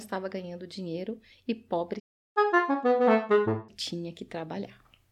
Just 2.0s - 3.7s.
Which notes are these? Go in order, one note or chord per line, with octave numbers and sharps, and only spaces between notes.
G#4
F4
C#4
B3
B3
A3
G#3
A2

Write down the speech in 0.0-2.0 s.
estava ganhando dinheiro e pobre